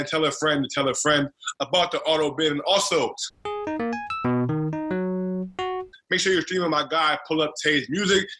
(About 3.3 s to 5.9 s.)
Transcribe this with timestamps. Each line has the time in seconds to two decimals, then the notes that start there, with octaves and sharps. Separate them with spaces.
3.45 G#4
3.67 D#4
3.80 A#3
3.93 G#5
4.10 E6
4.25 B2
4.49 D#3
4.73 D#4
4.91 F#3
5.59 F#4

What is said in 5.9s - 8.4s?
make sure you're streaming my guy Pull Up Tay's music.